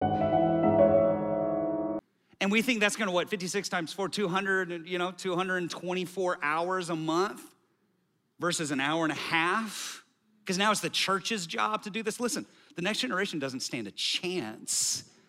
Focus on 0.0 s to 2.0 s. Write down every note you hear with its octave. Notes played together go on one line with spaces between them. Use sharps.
G#1 F#5
E5
E3 F#5
G#2 E5
C#5